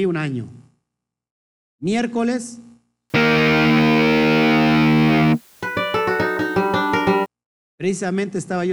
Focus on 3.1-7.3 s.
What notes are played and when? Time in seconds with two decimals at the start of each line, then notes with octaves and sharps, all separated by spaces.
3.14 D#3 A#3
5.62 B4
5.77 D5
5.94 A4
6.07 F#4
6.20 D#4
6.39 D#4
6.56 G3
6.74 D4
6.93 A#4
7.07 G3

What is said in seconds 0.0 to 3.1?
un año. Miércoles,